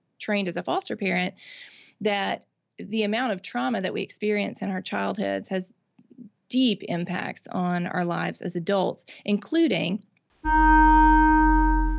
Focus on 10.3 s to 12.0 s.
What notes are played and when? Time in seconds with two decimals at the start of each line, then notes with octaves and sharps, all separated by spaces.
10.45 F1 D#4
11.30 F1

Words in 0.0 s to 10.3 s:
trained as a foster parent that the amount of trauma that we experience in our childhoods has deep impacts on our lives as adults, including